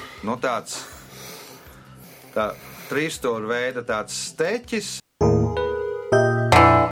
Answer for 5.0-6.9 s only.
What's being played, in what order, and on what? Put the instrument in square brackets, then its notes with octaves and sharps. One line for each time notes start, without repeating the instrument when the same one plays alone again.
[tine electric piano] D#2 A2 [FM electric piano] G#4 A#4
[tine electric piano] B4
[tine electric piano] A#2 G6 [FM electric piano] G4 D#5 E5
[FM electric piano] F2 [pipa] D3 E3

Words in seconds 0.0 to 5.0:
Nu, tāds tā, trīsstūra veida tāds steķis